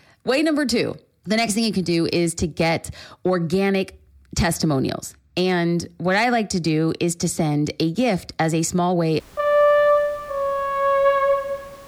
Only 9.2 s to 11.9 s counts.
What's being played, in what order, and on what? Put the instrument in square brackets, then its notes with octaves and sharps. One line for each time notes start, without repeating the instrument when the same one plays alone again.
[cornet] D5
C#5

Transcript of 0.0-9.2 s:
way number two. The next thing you can do is to get organic testimonials. And what I like to do is to send a gift as a small way